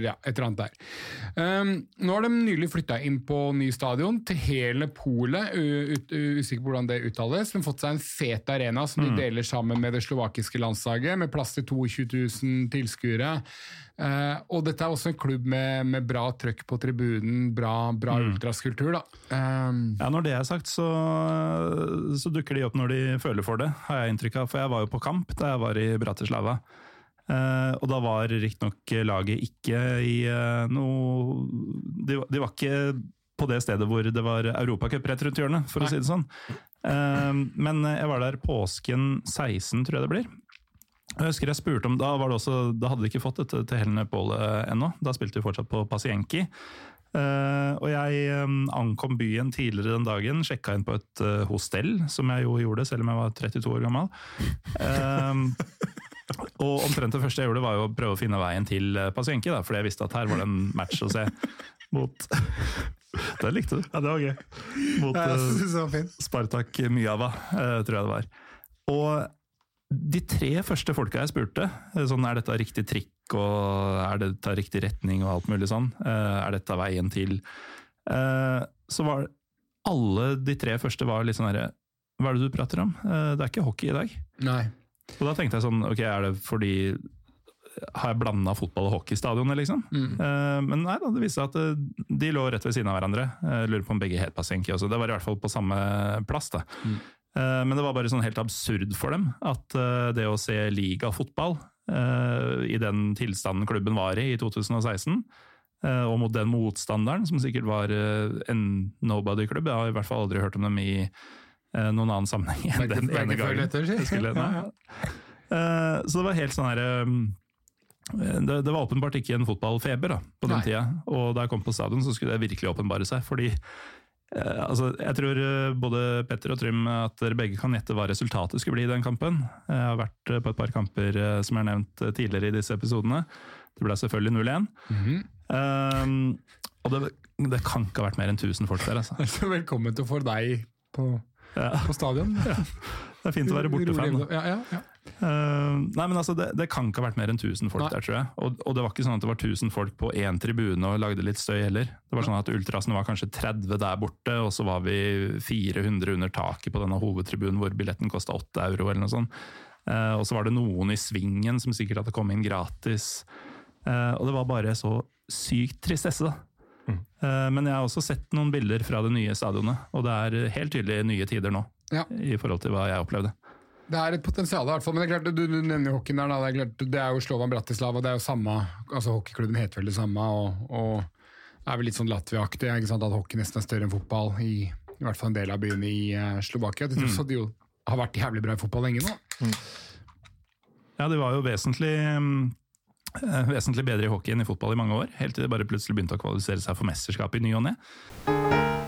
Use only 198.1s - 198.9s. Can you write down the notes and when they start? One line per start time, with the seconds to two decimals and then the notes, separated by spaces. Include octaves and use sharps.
198.27 D3 G#4
198.44 G#4
198.51 D2 A#4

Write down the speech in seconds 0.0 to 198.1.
ja, et eller annet der. Um, nå har de nylig flytta inn på ny stadion, til hele Polet. Usikker på hvordan det uttales, men fått seg en fet arena som Mm. de deler sammen med det slovakiske landslaget, med plass til 22 000 tilskuere. Uh, og dette er også en klubb med, med bra trøkk på tribunen, bra, bra Mm. ultraskulptur. da. Um, Ja, Når det er sagt, så, så dukker de opp når de føler for det, har jeg inntrykk av. For jeg var jo på kamp da jeg var i Bratislava. Uh, og da var riktignok laget ikke i uh, noe de, var- de var ikke på det stedet hvor det var Europacup rett rundt hjørnet, for å si det sånn. Uh, men jeg var der påsken 16, tror jeg det blir. Jeg husker jeg spurte om, Da var det også, da hadde de ikke fått dette til Helene Påle ennå. Da spilte vi fortsatt på Pasienki. Eh, og jeg eh, ankom byen tidligere den dagen, sjekka inn på et eh, hostell, som jeg jo gjorde selv om jeg var 32 år gammel. Og omtrent det første jeg gjorde, var jo å prøve å finne veien til Pasienki, da, fordi jeg visste at her var det en match å se mot Det likte du. Ja, det var gøy. Mot eh, Spartak Myava, tror jeg det var. Og de tre første folka jeg spurte, sånn er dette riktig trikk, og er det tar riktig retning og alt mulig sånn, eh, er dette veien til Eh, Så var alle de tre første var litt sånn herre Hva er det du prater om? Eh, Det er ikke hockey i dag. nei. Og da tenkte jeg sånn, ok, er det fordi har jeg blanda fotball og hockeystadionet, liksom? Eh, men nei da, det viste seg at de lå rett ved siden av hverandre. Jeg lurer på om begge het Pasenki også. Det var i hvert fall på samme plass. da. Eh, men det var bare sånn helt absurd for dem at det å se ligafotball i den tilstanden klubben var i i 2016, eh, og mot den motstanderen, som sikkert var eh, en nobody-klubb, jeg har i hvert fall aldri hørt om dem i eh, noen annen sammenheng enn den ene gangen. Skulle- Ja, ja. Eh, Så det var helt sånn her eh, det, det var åpenbart ikke en fotballfeber da, på den Nei. tida. Og da jeg kom på stadion, så skulle det virkelig åpenbare seg. Fordi eh, altså, jeg tror eh, både Petter og Trym at dere begge kan gjette hva resultatet skulle bli i den kampen. Jeg har vært eh, på et par kamper som som er nevnt eh, tidligere i disse episodene. Det ble selvfølgelig 0-1. Eh, og det, det kan ikke ha vært mer enn 1000 folk der, altså. Velkommen til å få deg på, Ja. på stadion. Det er fint å være bortefan. Ja, ja, ja. Eh, nei, men altså, det, det kan ikke ha vært mer enn 1000 folk Nei. der, tror jeg. Og, og det var ikke sånn at det var 1000 folk på én tribune og lagde litt støy heller. Det var sånn at ultrasene var kanskje 30 der borte, og så var vi 400 under taket på denne hovedtribunen hvor billetten kosta 8 euro eller noe sånt. Uh, og så var det noen i svingen som sikkert hadde kommet inn gratis. Uh, og det var bare så sykt tristesse, da. Eh, men jeg har også sett noen bilder fra det nye stadionet, og det er helt tydelig nye tider nå. Ja. I forhold til hva jeg opplevde. Det er et potensial, i hvert fall. Men det er klart, du, du nevner hockeyen der. Da. Det, er klart, det er jo Slovan Bratislava, det er jo samme altså Hockeyklubben heter vel det samme. og, og er vel litt sånn Latvia-aktig, at hockey nesten er større enn fotball i, i hvert fall en del av byene i uh, Slovakia. Til tross for at de jo har vært jævlig bra i fotball lenge nå. Ja, det var jo vesentlig, eh, vesentlig bedre i hockey enn i fotball i mange år. Helt til det bare plutselig begynte å kvalifisere seg for mesterskap i ny og ne.